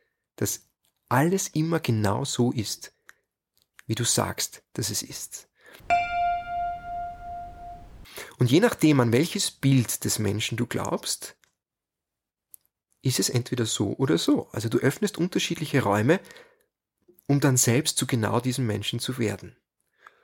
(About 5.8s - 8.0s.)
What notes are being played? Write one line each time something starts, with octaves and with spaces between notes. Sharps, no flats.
F5 D7 E7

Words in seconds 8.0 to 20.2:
Und je nachdem, an welches Bild des Menschen du glaubst, ist es entweder so oder so. Also du öffnest unterschiedliche Räume, um dann selbst zu genau diesem Menschen zu werden.